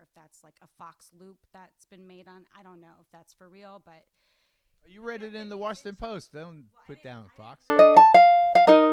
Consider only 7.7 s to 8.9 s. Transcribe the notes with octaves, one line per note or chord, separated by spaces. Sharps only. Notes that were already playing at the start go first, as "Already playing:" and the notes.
Already playing: D4 A4
D#5
A5
F5
F5
D#4 A#4 D#5